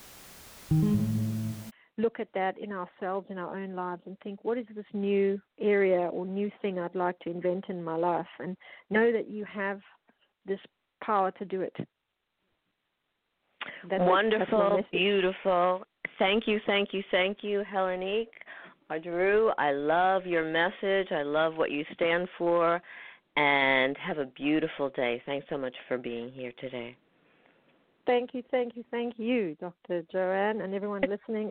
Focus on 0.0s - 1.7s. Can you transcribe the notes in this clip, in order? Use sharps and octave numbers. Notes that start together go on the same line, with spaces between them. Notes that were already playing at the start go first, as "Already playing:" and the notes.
D#3
G#3
A2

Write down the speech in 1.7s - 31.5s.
look at that in ourselves, in our own lives, and think, what is this new area or new thing I'd like to invent in my life? And know that you have this power to do it. That's Wonderful, beautiful. Thank you, thank you, thank you, Heleniq. Argyrou, I love your message. I love what you stand for. And have a beautiful day. Thanks so much for being here today. Thank you, thank you, thank you, Dr. Joanne, and everyone listening.